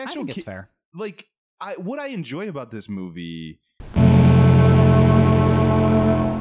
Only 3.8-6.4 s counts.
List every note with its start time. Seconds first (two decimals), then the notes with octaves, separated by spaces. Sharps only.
3.96 F2 C3 F#3 A3